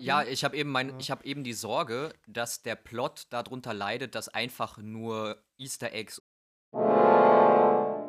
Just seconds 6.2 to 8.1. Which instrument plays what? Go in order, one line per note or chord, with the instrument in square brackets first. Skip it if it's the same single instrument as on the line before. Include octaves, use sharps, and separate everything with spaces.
[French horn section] B2 D3 F3 G#3 A3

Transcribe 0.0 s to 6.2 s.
Ja, ich habe eben, mein, ja. ich hab eben die Sorge, dass der Plot darunter leidet, dass einfach nur Easter Eggs